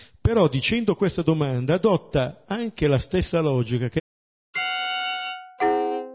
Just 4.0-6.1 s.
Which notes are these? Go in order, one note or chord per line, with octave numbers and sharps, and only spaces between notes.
F#5 F6 C7
C4 E4 G#4 F#5